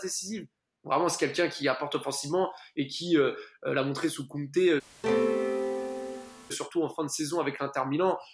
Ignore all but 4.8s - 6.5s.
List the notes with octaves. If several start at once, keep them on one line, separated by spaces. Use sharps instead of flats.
A3 B3 C4 G4 A4